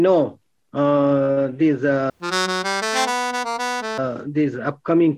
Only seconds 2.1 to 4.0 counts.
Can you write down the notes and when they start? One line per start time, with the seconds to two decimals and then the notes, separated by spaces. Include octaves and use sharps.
2.22 F3
2.31 F#3
2.47 F#3
2.64 G3
2.82 A3
2.94 C4
3.07 B3
3.32 B3
3.45 A#3
3.58 B3
3.82 A3